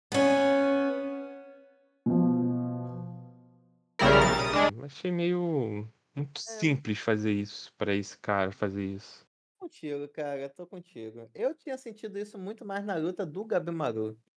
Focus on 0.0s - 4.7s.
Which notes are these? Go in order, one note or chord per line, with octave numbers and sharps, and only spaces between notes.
B3 C#4
B2 F3
B1 C#3 G3 E4 A#4
A6
D#6
G#3 D4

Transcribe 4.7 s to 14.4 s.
Achei meio muito é. simples fazer isso, para esse cara fazer isso. contigo, cara, tô contigo. Eu tinha sentido isso muito mais na luta do Gabimaru